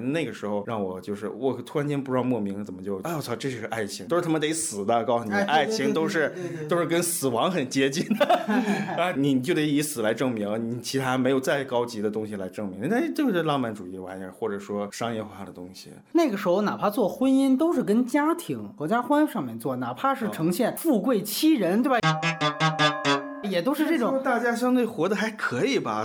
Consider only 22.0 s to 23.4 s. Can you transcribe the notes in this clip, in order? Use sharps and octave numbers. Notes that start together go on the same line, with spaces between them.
D#3
E3
D3
D#3
D3
C#3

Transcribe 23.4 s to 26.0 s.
也都是这种。大家相对活得还可以吧？